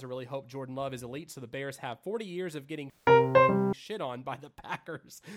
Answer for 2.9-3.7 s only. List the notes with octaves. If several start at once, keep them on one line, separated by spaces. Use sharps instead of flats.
C3 A#4
C5
G3